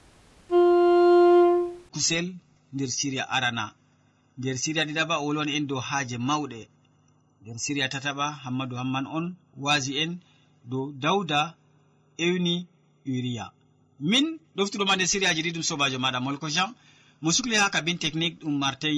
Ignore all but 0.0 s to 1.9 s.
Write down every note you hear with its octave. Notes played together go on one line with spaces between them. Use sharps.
F4